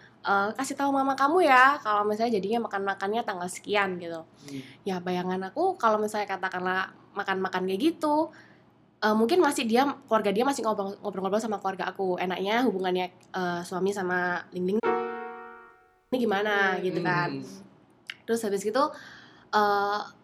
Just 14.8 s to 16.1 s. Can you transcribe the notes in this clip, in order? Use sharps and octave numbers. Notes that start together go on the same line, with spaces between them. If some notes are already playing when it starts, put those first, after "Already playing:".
A#3 F#4 A4 A#4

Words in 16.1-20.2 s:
nih gimana Hmm. gitu kan. Hmm. terus habis gitu eh